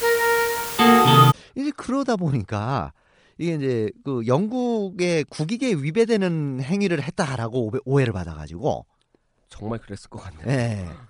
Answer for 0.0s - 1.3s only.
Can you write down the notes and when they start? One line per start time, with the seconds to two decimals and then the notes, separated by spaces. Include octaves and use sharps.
0.01 A#4
0.79 A#3 F#4 A4 D#6
1.05 C3 D#3 A4